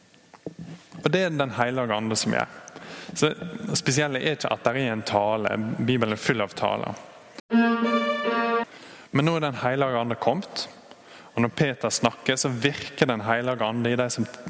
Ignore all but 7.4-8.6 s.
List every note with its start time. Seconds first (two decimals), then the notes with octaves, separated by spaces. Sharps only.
7.51 A#3
7.85 D5
8.24 A#3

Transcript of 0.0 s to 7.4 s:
Og Det er Den hellige ande som gjør. Så Det spesielle er ikke at det er en tale, Bibelen er full av taler.